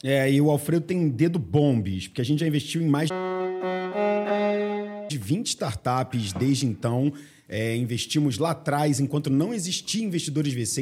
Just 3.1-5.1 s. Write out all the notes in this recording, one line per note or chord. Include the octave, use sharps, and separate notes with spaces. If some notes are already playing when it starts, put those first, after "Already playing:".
Already playing: F#3
F#3
G#3
G#3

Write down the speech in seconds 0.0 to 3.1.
É, e o Alfredo tem dedo bom, bicho, porque a gente já investiu em mais